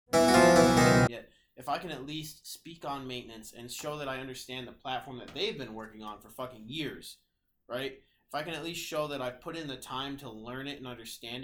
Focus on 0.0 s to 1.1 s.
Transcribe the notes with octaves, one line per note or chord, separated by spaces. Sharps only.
C#2 B2 E3 F#3 B3 E4
F#4
F3 F4
E3 E4
D#3 D#4